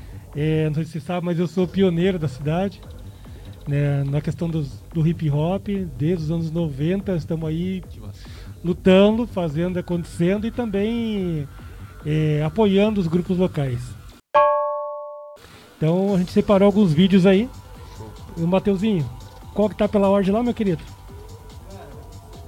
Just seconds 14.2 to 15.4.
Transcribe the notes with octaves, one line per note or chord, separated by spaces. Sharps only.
D5 A5 C#6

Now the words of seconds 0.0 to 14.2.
É, não sei se você sabe, mas eu sou pioneiro da cidade. né, na questão dos, do hip hop, desde os anos 90, estamos aí lutando, fazendo, acontecendo e também é, apoiando os grupos locais.